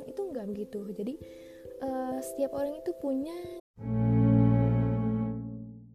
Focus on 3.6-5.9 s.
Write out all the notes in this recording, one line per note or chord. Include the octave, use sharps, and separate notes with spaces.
A#1 A3 C#4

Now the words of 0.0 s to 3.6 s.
Itu nggak begitu. Jadi uh, setiap orang itu punya